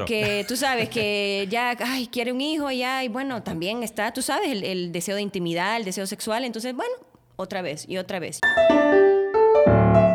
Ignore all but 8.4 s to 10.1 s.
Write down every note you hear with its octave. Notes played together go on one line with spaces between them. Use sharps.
A6
E5
D4
G4
A4
D5
D1
E5